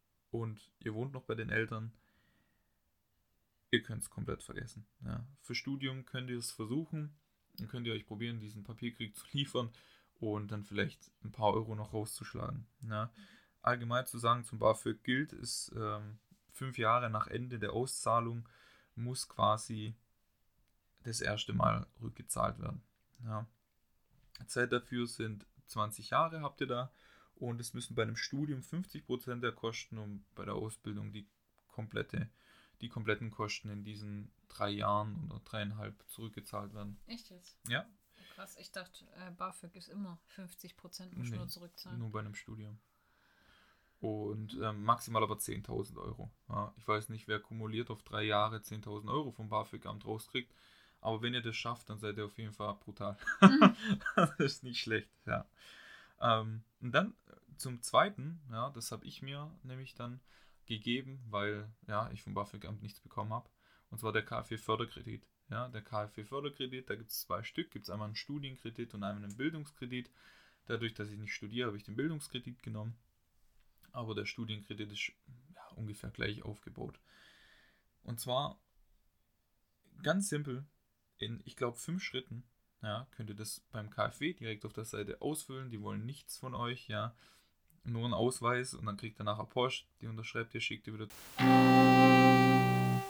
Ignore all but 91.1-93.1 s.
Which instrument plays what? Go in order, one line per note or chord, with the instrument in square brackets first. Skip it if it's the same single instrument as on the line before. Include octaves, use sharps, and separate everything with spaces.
[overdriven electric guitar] B1 [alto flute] C4 [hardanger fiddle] G4